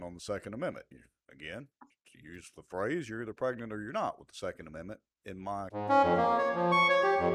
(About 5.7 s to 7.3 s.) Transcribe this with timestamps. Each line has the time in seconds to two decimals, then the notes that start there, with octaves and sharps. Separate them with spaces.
5.73 G#2
5.89 C#4
6.03 F2
6.17 A#3
6.38 C#5
6.55 F3
6.72 C#6
6.89 C#5
7.03 G4
7.19 F2